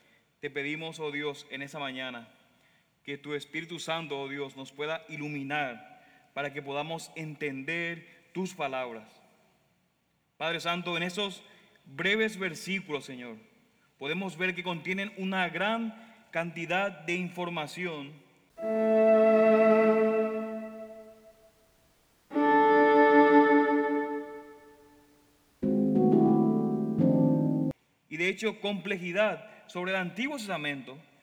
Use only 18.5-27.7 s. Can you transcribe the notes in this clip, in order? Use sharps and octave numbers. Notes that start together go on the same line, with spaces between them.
A3 E5
D4 A4
D#3 G#3 C4 F4 F#4
D#3 F#3 A3 B3 F#4
D4 E4 F#4 G4
A3 D4 F#4
D#3 F3 A3 C4 D4 D#4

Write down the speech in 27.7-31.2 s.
y de hecho complejidad sobre el Antiguo Testamento,